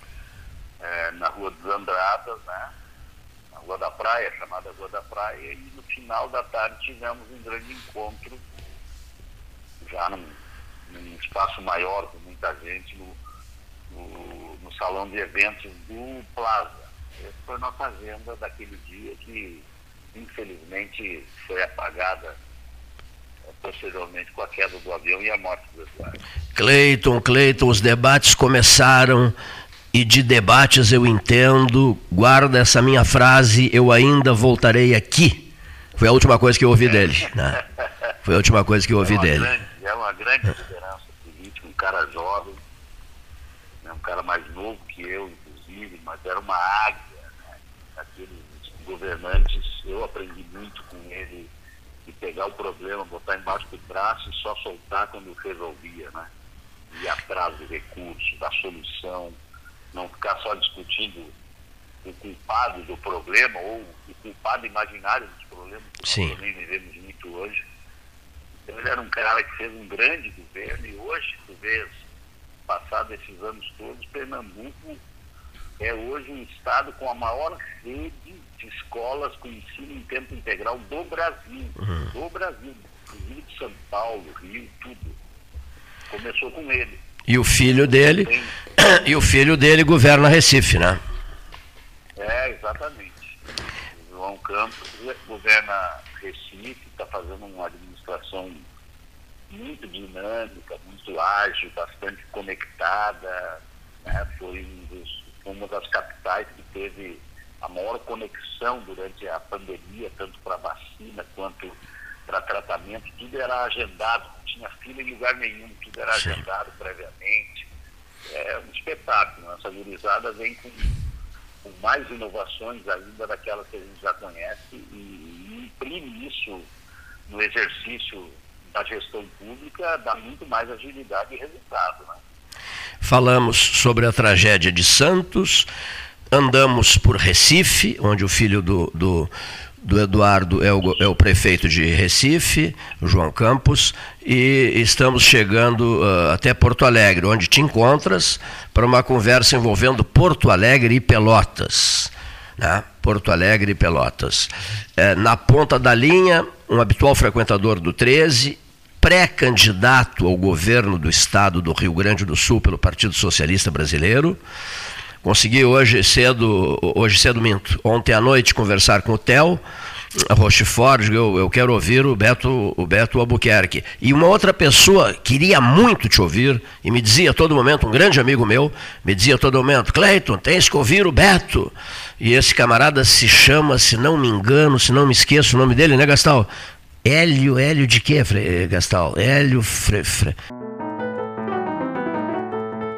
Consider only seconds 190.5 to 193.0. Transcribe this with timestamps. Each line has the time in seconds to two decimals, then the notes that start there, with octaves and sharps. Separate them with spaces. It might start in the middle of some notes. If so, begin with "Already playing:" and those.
Already playing: B2
190.61 A3
190.79 A2 D#4
190.99 A2 B4
191.14 B4
191.18 A2 A4
191.37 A2
191.48 G4
191.52 G3 F#4
191.66 D#4
191.76 E3 C4
191.95 G3 B3
192.06 E4
192.14 A2 D#4
192.29 E4
192.33 A2 F#4
192.52 A2 A4
192.72 A2
192.81 A4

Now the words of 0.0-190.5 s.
é, na Rua dos Andradas, né? Rua da Praia, chamada Rua da Praia, e no final da tarde tivemos um grande encontro, já num, num espaço maior, com muita gente, no, no, no, salão de eventos do Plaza. Essa foi a nossa agenda daquele dia que, infelizmente, foi apagada eh, posteriormente com a queda do avião e a morte do Eduardo. Cleiton, Cleiton, os debates começaram e de debates eu entendo, guarda essa minha frase, eu ainda voltarei aqui. Foi a última coisa que eu ouvi dele. Né? Foi a última coisa que eu ouvi é dele. É uma grande liderança política, um cara jovem, né, um cara mais novo que eu, inclusive, mas era uma águia, né? Aqueles governantes, eu aprendi muito com ele de pegar o problema, botar embaixo do braço e só soltar quando resolvia, né? Ir atrás do recurso, da solução não ficar só discutindo o culpado do problema ou o culpado imaginário dos problemas que Sim. também vivemos muito hoje. Então ele era um cara que fez um grande governo e hoje, tu vês, passado esses anos todos, Pernambuco é hoje um estado com a maior rede de escolas com ensino em tempo integral do Brasil. Uhum. Do Brasil. Inclusive de São Paulo, Rio, tudo. Começou com ele. E o filho dele, e o filho dele governa Recife, né? É, exatamente. João Campos governa Recife, está fazendo uma administração muito dinâmica, muito ágil, bastante conectada. Né? Foi um dos, uma das capitais que teve a maior conexão durante a pandemia, tanto para vacina quanto para tratamento. Tudo era agendado tinha fila em lugar nenhum, tudo era Sim. agendado previamente. É um espetáculo. Essa gurizada vem com, com, mais inovações ainda daquelas que a gente já conhece e imprime isso no exercício da gestão pública, dá muito mais agilidade e resultado. Né? Falamos sobre a tragédia de Santos, andamos por Recife, onde o filho do, do do Eduardo é o, é o prefeito de Recife, João Campos, e estamos chegando uh, até Porto Alegre, onde te encontras para uma conversa envolvendo Porto Alegre e Pelotas. Né? Porto Alegre e Pelotas. É, na ponta da linha, um habitual frequentador do 13, pré-candidato ao governo do estado do Rio Grande do Sul pelo Partido Socialista Brasileiro, Consegui hoje cedo, hoje cedo minto, ontem à noite conversar com o Theo Rochefort, eu, eu quero ouvir o Beto, o Beto Albuquerque. E uma outra pessoa queria muito te ouvir e me dizia a todo momento, um grande amigo meu, me dizia a todo momento, Cleiton, tens que ouvir o Beto. E esse camarada se chama, se não me engano, se não me esqueço o nome dele, né, Gastal? Hélio, Hélio de quê, Gastal? Hélio Fre, Fre,